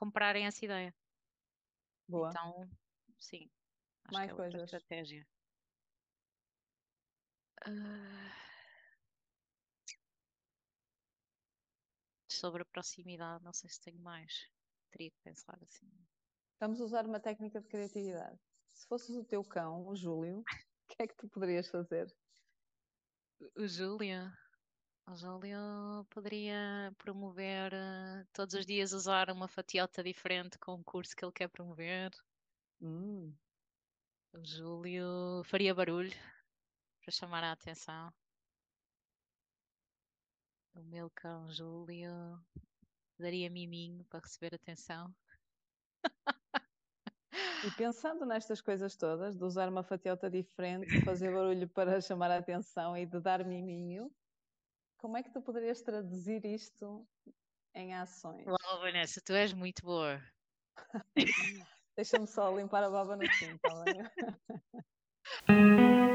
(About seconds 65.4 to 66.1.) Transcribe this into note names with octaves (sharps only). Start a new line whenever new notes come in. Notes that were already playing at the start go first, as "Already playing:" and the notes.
G#3
B3